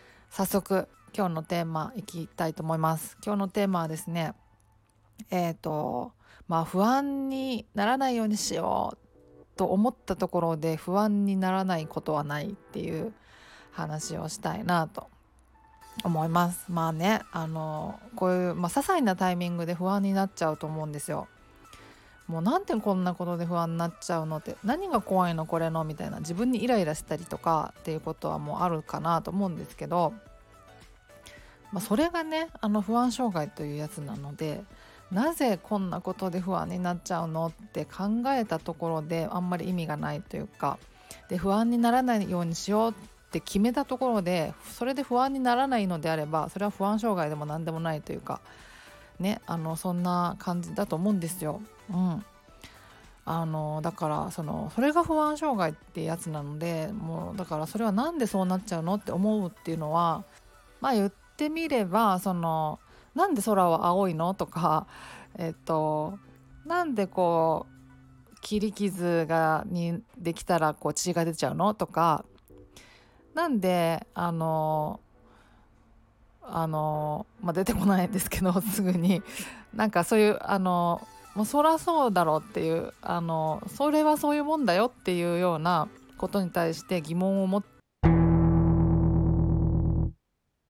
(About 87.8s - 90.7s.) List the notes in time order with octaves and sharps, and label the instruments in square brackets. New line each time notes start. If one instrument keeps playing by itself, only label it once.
[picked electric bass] D#1 E3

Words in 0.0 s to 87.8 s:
早速今日のテーマいきたいと思います。今日のテーマはですねえっ、ー、とまあ不安にならないようにしようと思ったところで不安にならないことはないっていう話をしたいなと思います。まあねあのこういう、まあ、些細なタイミングで不安になっちゃうと思うんですよ。もうなんでこんなことで不安になっちゃうのって何が怖いのこれのみたいな自分にイライラしたりとかっていうことはもうあるかなと思うんですけど、まあ、それがねあの不安障害というやつなのでなぜこんなことで不安になっちゃうのって考えたところであんまり意味がないというかで不安にならないようにしようって決めたところでそれで不安にならないのであればそれは不安障害でも何でもないというかねあのそんな感じだと思うんですよ。うん、あのだからそのそれが不安障害ってやつなのでもうだからそれは何でそうなっちゃうのって思うっていうのはまあ言ってみればそのなんで空は青いのとかえっとなんでこう切り傷がにできたらこう血が出ちゃうのとかなんであのあの、まあ、出てこないんですけど すぐになんかそういうあのもうそらそうだろうっていうあのそれはそういうもんだよっていうようなことに対して疑問を持っ